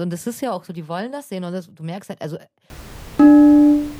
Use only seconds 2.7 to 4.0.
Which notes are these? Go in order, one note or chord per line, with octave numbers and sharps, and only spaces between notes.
D4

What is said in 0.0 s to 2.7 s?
Und das ist ja auch so, die wollen das sehen und das, du merkst halt, also